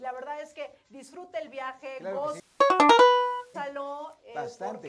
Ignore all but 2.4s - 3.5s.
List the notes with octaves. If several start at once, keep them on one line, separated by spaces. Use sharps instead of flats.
C#5
F#4
D4
A#4
B4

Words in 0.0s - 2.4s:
la verdad es que disfruta el viaje, Claro sí.